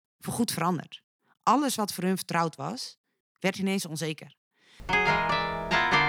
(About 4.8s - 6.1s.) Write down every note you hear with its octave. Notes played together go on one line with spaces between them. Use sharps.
F#3 G#4
E3 G#3 A#4 F5
D5 E5
B3 E4 F4 A#4 A5 A#5
D3 B3 A#4 C5 D5 F5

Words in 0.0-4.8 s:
voorgoed veranderd. Alles wat voor hun vertrouwd was, werd ineens onzeker.